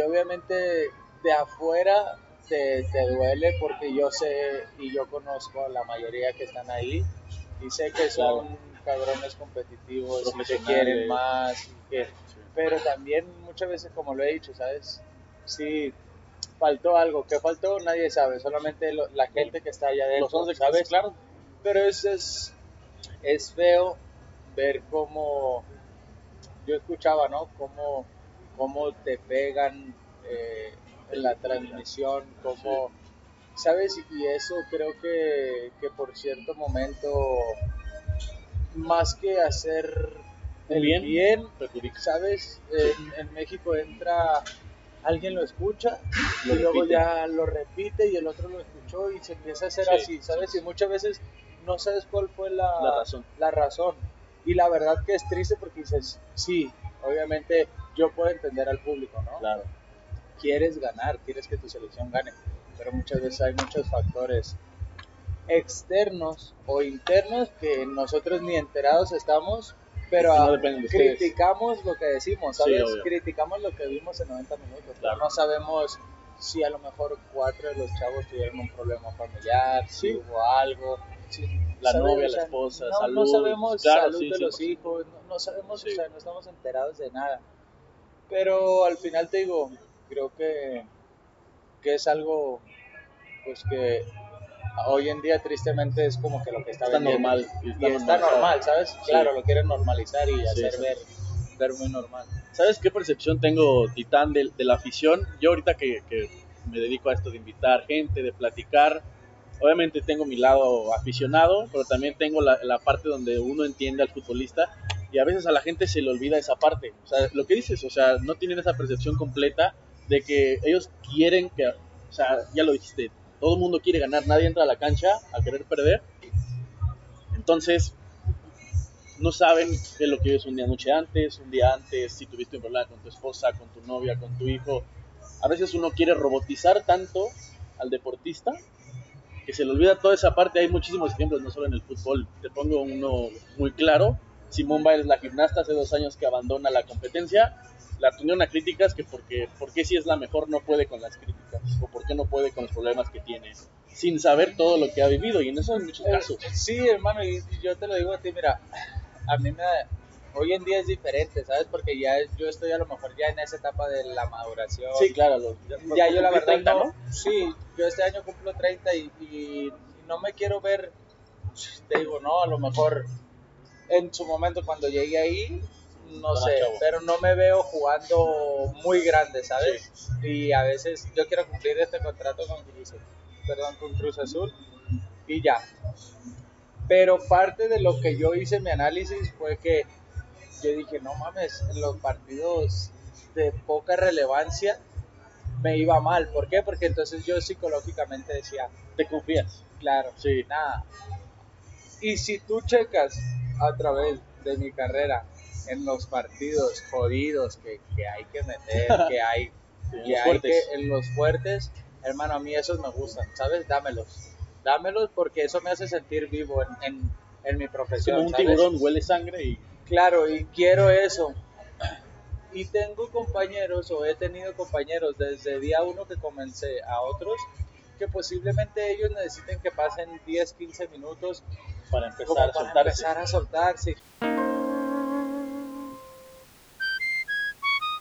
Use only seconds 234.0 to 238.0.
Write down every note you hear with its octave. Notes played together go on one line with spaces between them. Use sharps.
A#3 C#4 D#4
C5
G6
C7
G#6
C#6
D#6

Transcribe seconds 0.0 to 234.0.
obviamente de afuera te, te duele porque yo sé y yo conozco a la mayoría que están ahí y sé que son cabrones competitivos y que quieren más y que- pero también muchas veces como lo he dicho sabes sí faltó algo que faltó nadie sabe solamente lo- la gente que está allá Los adentro once, sabes claro. pero es, es, es feo ver cómo yo escuchaba, ¿no? Cómo, cómo te pegan eh, en la transmisión, cómo, ¿sabes? Y eso creo que, que por cierto momento, más que hacer el Bien. ¿sabes? En, en México entra, alguien lo escucha Lo y luego repite. ya lo repite y el otro lo escuchó y se empieza a hacer Sí, así, ¿sabes? sí, Y muchas veces no sabes cuál fue la, La razón. la razón. Y la verdad que es triste porque dices, sí, obviamente yo puedo entender al público, ¿no? Claro. Quieres ganar, quieres que tu selección gane, pero muchas veces hay muchos factores externos o internos que nosotros ni enterados estamos, pero No criticamos lo que decimos, Sí, ¿sabes? obvio. criticamos lo que vimos en 90 minutos, Claro. no sabemos si a lo mejor cuatro de los chavos tuvieron un problema familiar, si Sí. hubo algo, si- La novia, la esposa, no, salud. No sabemos Claro, salud sí, de los 100%. hijos, no, no sabemos, Sí. o sea, no estamos enterados de nada. Pero al final te digo, creo que, que es algo pues que hoy en día tristemente es como que lo que está, Está normal, Y está normal, ¿sabes? Claro, lo quieren normalizar y hacer sí. ver, ver muy normal. ¿Sabes qué percepción tengo, Titán, de, de la afición? Yo ahorita que, que me dedico a esto de invitar gente, de platicar, obviamente tengo mi lado aficionado, pero también tengo la, la parte donde uno entiende al futbolista y a veces a la gente se le olvida esa parte. O sea, lo que dices, o sea, no tienen esa percepción completa de que ellos quieren que, o sea, ya lo dijiste, todo el mundo quiere ganar, nadie entra a la cancha a querer perder. Entonces, no saben es lo que es un día noche antes, un día antes, si tuviste un problema con tu esposa, con tu novia, con tu hijo. A veces uno quiere robotizar tanto al deportista que se le olvida toda esa parte. Hay muchísimos ejemplos, no solo en el fútbol. Te pongo uno muy claro. Simón Biles, la gimnasta, hace dos años que abandona la competencia. La tuvieron a críticas que porque, porque si es la mejor no puede con las críticas o por qué no puede con los problemas que tiene sin saber todo lo que ha vivido y en eso hay muchos Eh, casos. Sí, hermano, y yo te lo digo a ti, mira, a mí me hoy en día es diferente, ¿sabes? Porque ya yo estoy a lo mejor ya en esa etapa de la maduración. Sí, claro. lo- Ya yo la verdad 30, no, sí, yo este año cumplo 30 y, y no me quiero ver, te digo, no, a lo mejor en su momento cuando llegue ahí, no Más sé, chavo. pero no me veo jugando muy grande, ¿sabes? Y a veces yo quiero cumplir este contrato con Cruz, perdón, con Cruz Azul y ya. Pero parte de lo que yo hice mi análisis fue que yo dije, no mames, en los partidos de poca relevancia me iba mal. ¿Por qué? Porque entonces yo psicológicamente decía, Te confías. claro, Sí. nada. Y si tú checas a través de mi carrera en los partidos jodidos que, que hay que meter, que hay, que hay que en los fuertes, hermano, a mí esos me gustan, ¿sabes? Dámelos. Dámelos porque eso me hace sentir vivo en, en, en mi profesión. Como un ¿sabes? tiburón huele sangre y Claro, y quiero eso. Y tengo compañeros, o he tenido compañeros desde día uno que comencé a otros, que posiblemente ellos necesiten que pasen 10, 15 minutos para empezar como a para soltarse. empezar a soltarse y Sí.